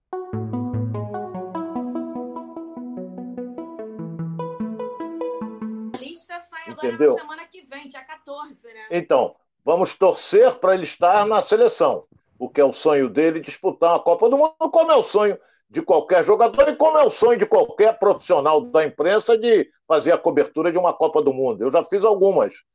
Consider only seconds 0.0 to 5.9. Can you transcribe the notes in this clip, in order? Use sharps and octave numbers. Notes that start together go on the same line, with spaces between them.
F#4
A2
B3
A2
G#3
F#4
F#3
E4
B3
E4
B3
E4
E4
B3
F#3
B3
B3
E4
A3
E3
E3
B4
A3
B4
E4
B4
A3
A3